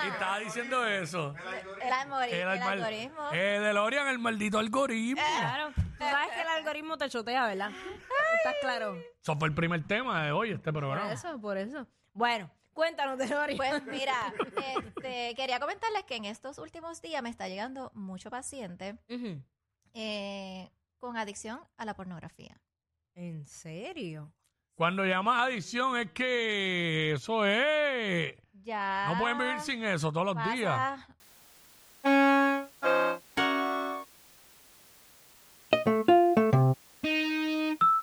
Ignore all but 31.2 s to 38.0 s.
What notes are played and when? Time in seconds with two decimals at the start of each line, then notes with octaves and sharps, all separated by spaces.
32.05 C#4
32.83 F3 C#4 D#4 C5 F5
33.37 C#4 F#4 A#4 D5 E5 F#5 C#6
35.73 D#5
35.87 A3
36.08 F4
36.37 A3
36.53 C3
37.04 D#4
37.81 E6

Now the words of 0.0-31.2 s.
Y estaba diciendo eso. El, almori- el alma- algoritmo. Eh, DeLorean, el maldito algoritmo. Claro. Tú sabes que el algoritmo te chotea, ¿verdad? ¿Estás claro? Eso fue el primer tema de hoy, este Por programa. eso, por eso. Bueno, cuéntanos, Delori. Pues mira, este, quería comentarles que en estos últimos días me está llegando mucho paciente eh, con adicción a la pornografía. ¿En serio? Cuando llamas adicción es que eso es... Ya No pueden vivir sin eso todos los pasa, días.